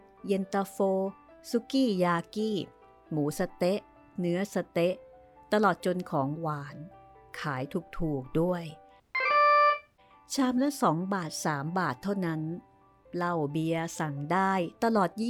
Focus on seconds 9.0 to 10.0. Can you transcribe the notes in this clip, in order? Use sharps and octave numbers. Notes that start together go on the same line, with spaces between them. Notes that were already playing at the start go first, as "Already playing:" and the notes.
C6
C5
D6
D5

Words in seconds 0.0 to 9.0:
เย็นตาโฟซุกี้ยากิหมูสเต๊ะเนื้อสเต๊ะตลอดจนของหวานขายถูกๆด้วย